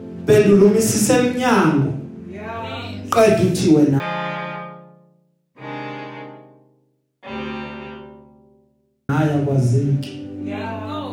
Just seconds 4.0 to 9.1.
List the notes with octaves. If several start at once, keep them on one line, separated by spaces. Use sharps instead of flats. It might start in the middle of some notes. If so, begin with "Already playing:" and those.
Already playing: D3 F3 G#3
C3 D#3 G#3 D4
D2 C3 G3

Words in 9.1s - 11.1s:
haya kwazeki Yeah.